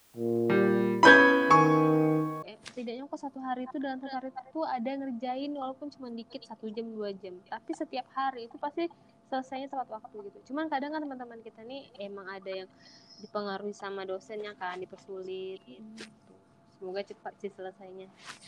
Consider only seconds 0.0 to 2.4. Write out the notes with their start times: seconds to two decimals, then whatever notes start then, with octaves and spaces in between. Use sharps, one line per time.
0.17 A#2
0.50 G3
1.03 B3 C#4 E4 B5 G6 G#6
1.50 D#3 G#5 C#6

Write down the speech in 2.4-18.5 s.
Eh, setidaknya kok satu hari itu, dalam satu hari itu ada ngerjain walaupun cuma dikit, satu jam, dua jam. Tapi setiap hari itu pasti selesainya tepat waktu gitu. Cuman kadang kan teman-teman kita nih emang ada yang dipengaruhi sama dosennya kan, dipersulit gitu. Semoga cepat sih selesainya.